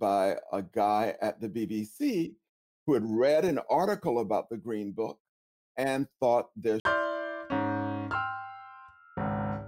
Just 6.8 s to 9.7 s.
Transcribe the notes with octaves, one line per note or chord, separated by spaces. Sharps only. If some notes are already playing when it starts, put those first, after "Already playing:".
E4 D5 C6 F6 G6
G#2 C#4
G5 C6 E6 F6
G#1 C#2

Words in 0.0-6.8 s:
by a guy at the BBC who had read an article about the Green Book and thought there